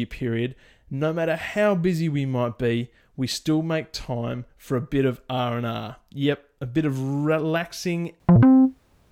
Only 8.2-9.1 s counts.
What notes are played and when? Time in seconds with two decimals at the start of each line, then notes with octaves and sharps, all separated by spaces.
8.29 F3
8.36 A#2
8.43 C4